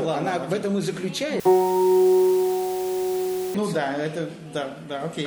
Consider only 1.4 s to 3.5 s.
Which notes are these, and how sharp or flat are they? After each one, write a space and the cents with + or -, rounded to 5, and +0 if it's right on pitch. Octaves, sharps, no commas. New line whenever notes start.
F#3 +0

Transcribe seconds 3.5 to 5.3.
Ну да, это, да, да, окей.